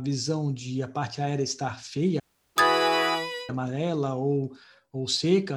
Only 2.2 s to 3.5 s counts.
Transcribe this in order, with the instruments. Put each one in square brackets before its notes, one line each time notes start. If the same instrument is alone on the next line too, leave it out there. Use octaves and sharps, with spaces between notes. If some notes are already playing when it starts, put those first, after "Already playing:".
[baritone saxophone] E3 [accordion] F#4 G#4 [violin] B4 B5 [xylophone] D#6 G#6 A6